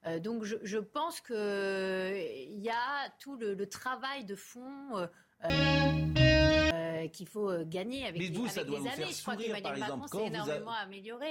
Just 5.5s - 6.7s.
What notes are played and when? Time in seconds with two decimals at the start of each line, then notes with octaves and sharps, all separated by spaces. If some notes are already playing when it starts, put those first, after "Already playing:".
Already playing: D#2 D#3 C#4
6.15 C2 C3 D#4
6.30 C#2 C#3
6.45 D#2 D#3